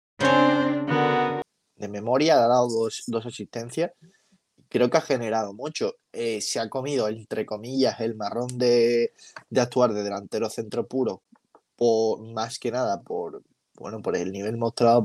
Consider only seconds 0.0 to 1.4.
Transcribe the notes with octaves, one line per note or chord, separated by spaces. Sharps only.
C#3 C4 D4 C5 C#5
D3 B3 F#4 A#4